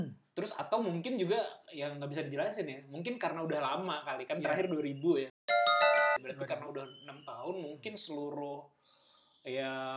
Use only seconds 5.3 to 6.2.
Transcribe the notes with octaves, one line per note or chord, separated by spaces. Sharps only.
D5 F5 F6
D#6 F6
D5 E5 A5 F#6
F#6 B6 D7